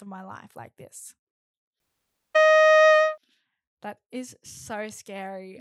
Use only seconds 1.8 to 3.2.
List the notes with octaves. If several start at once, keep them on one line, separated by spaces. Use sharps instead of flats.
D#5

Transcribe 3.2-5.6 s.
That is so scary.